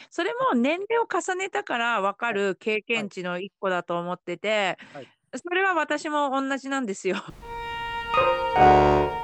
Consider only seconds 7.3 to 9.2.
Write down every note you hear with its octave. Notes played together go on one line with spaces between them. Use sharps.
A#4
C5 D#6
D2 G#4 D#5 F#5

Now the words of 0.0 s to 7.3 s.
それも年齢を重ねたから分かる経験値の一個だと思っててはい、それは私も同じなんですよ。